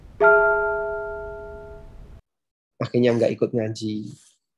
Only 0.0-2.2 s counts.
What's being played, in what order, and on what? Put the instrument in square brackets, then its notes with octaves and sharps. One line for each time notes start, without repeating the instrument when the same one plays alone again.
[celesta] G#4 E5 A5 F6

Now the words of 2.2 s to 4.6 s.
Akhirnya nggak ikut ngaji.